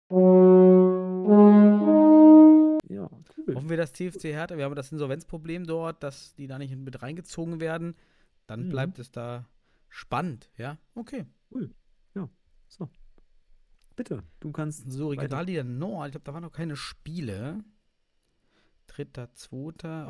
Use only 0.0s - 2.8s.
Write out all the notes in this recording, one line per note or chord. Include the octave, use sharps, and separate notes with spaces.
F#3
G#3
D#4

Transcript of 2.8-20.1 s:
Ja, cool. Hoffen wir, dass TFC Hertha, wir haben das Insolvenzproblem dort, dass die da nicht mit reingezogen werden. Dann Mhm. bleibt es da spannend, ja? Okay. Cool. Ja, so. Bitte, du kannst So, weiter. Regionalliga Nord, ich glaube, da waren noch keine Spiele. Dritter, zweiter.